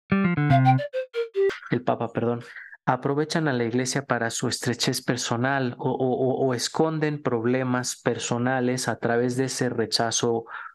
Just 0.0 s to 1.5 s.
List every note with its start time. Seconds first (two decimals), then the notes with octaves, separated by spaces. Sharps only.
0.12 G3
0.24 F3
0.37 D3
0.50 C3 F5
0.65 G5
0.78 D5
0.93 C5
1.14 A#4
1.34 G4